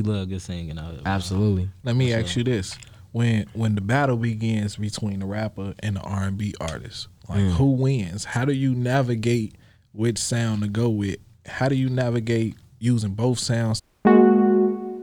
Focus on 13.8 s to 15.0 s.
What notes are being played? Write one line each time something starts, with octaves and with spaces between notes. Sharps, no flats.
G#3 A#3 F#4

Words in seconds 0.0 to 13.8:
love good singing out here. Absolutely. Let me ask you this: when when the battle begins between the rapper and the R and B artist, like Mm. who wins? How do you navigate which sound to go with? How do you navigate using both sounds